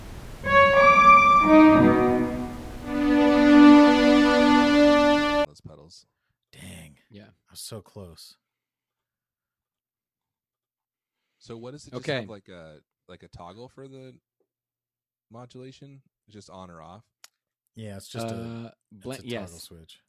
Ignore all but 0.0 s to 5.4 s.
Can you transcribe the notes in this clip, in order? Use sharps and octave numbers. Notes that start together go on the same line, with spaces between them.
C#5
D6
D#4
B2
B3 D4